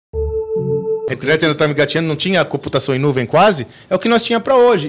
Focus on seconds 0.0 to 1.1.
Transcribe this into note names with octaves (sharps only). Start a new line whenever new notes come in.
D2 A4
C#3 F#3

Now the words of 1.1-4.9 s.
A internet ainda estava engatinhando, não tinha computação em nuvem quase. É o que nós tinha para hoje.